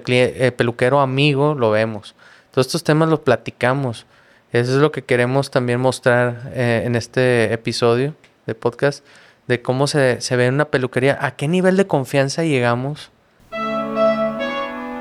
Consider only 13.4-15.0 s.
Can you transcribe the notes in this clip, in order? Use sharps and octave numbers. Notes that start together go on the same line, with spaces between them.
D3 A3 C#4 E5
E5
E3 B3 D4 C#5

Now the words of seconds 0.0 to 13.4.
eh, peluquero amigo, lo vemos. Todos estos temas los platicamos. Eso es lo que queremos también mostrar eh, en este episodio de podcast, de cómo se, se ve en una peluquería, a qué nivel de confianza llegamos